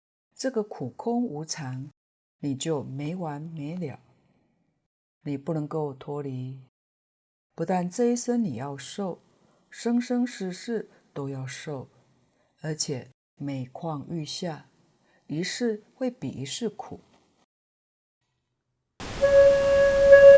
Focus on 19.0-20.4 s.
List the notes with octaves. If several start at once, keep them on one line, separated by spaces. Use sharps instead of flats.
C#5
C#5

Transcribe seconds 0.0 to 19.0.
这个苦空无常，你就没完没了，你不能够脱离。不但这一生你要受，生生世世都要受，而且每况愈下，一世会比一世苦。